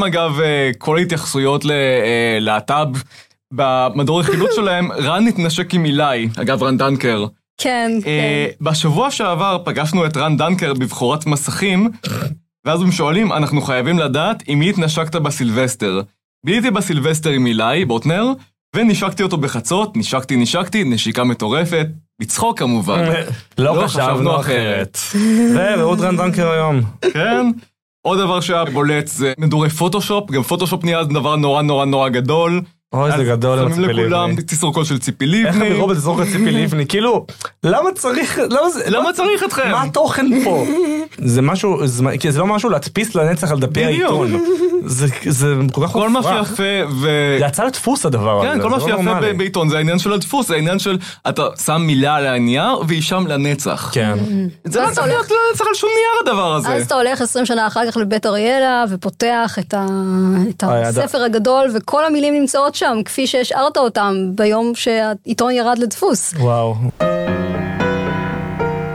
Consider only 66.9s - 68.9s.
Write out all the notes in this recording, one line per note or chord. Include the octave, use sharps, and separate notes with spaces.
F3 D#5
F#2
G#1
F#2 B4
G#1
F#2
G#1 A#4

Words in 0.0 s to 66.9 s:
אגב אה, כל ההתייחסויות ללהט"ב במדור הרכילות שלהם, רן התנשק עם עילי, אגב רן דנקר. כן, אה, כן. בשבוע שעבר פגשנו את רן דנקר בבחורת מסכים, ואז הם שואלים, אנחנו חייבים לדעת עם מי התנשקת בסילבסטר. ביליתי בסילבסטר עם עילי, בוטנר, ונשקתי אותו בחצות, נשקתי, נשקתי, נשיקה מטורפת, בצחוק כמובן. לא חשבנו אחרת. ורעות רן דנקר היום. כן. עוד דבר שהיה בולט זה מדורי פוטושופ, גם פוטושופ נהיה דבר נורא נורא נורא גדול. אוי, זה גדול על שמים ציפי לכולם לבני. תסרוקות של ציפי איך לבני. אני רואה בתסרוק ציפי לבני? כאילו, למה צריך, למה זה, למה צריך אתכם? מה התוכן פה? זה משהו, זה- כי זה לא משהו להדפיס לנצח על דפי. העיתון. זה זה כל כך כל מה מופרך. שיפה ו... זה יצא לדפוס הדבר הזה. כן, כל זה מה לא שיפה בעיתון זה העניין של הדפוס, זה העניין של אתה שם מילה על הנייר והיא שם לנצח. כן. זה לא צריך להיות לנצח על שום נייר הדבר הזה. אז אתה הולך 20 שנה אחר כך לבית אריאלה ופותח את, ה... את אוי, הספר הגדול וכל המילים נמצאות שם כפי שהשארת אותם ביום שהעיתון ירד לדפוס. וואו.